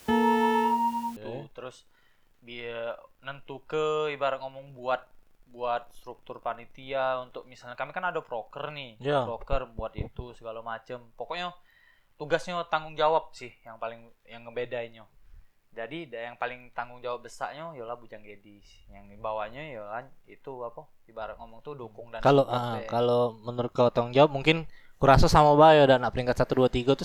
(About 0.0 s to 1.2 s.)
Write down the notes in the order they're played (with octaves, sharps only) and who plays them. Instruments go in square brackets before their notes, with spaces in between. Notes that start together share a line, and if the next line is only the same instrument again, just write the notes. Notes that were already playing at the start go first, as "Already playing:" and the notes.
[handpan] A#3 [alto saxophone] A4 [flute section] A#5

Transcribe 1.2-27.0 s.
itu terus dia nentu ke ibarat ngomong buat buat struktur panitia untuk misalnya kami kan ada proker nih Iya. proker buat itu segala macem pokoknya tugasnya tanggung jawab sih yang paling yang ngebedainnya jadi yang paling tanggung jawab besarnya yalah bujang gedis yang bawahnya ya itu apa ibarat ngomong tuh dukung dan kalau deh. kalau menurut kau tanggung jawab mungkin kurasa sama bae dan peringkat 1 2 3 tuh